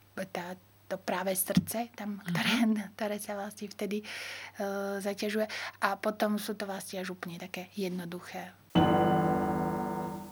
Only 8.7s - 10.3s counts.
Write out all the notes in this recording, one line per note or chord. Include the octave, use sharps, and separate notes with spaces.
G1 E2 F#7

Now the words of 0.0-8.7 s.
tá, to práve srdce, tam, mhm. ktoré, ktoré sa vlastne vtedy uh, zaťažuje. A potom sú to vlastne až úplne také jednoduché